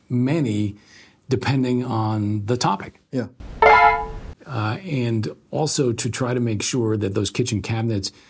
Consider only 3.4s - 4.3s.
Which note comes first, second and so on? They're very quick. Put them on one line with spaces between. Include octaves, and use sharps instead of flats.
A4 F5 G#5 B5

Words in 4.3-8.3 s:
uh, and also to try to make sure that those kitchen cabinets